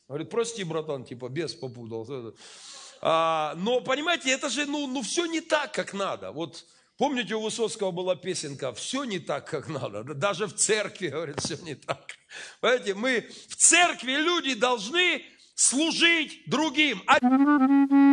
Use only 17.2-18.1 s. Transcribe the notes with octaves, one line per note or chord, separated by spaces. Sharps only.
B3
C4
C#4
D4
C4
C#4
C#4